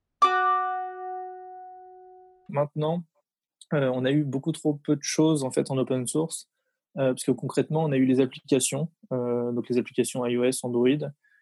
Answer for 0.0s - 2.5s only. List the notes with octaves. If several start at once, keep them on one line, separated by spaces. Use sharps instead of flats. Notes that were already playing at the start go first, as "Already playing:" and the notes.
F#4 D6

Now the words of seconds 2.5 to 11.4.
Maintenant, euh, on a eu beaucoup trop peu de choses en fait en open source, parce que concrètement, on a eu les applications, donc les applications iOS, Android,